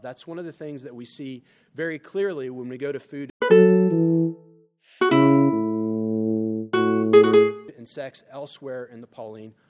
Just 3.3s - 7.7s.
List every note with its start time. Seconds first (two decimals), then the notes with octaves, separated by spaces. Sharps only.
3.42 B4
3.50 F#3 A4
3.91 E3
5.01 F#4
5.11 C#3 E4
5.52 A2
6.73 A2 F#4
7.13 G#4
7.23 F#4
7.33 G#4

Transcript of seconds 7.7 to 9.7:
and sex elsewhere in the Pauline